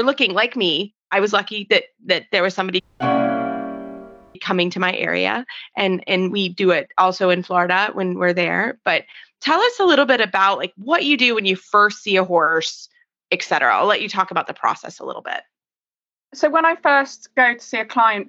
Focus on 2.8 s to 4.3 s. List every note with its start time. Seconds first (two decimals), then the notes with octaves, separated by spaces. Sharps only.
3.00 G3 A#3 C#4 E4 F5 F#5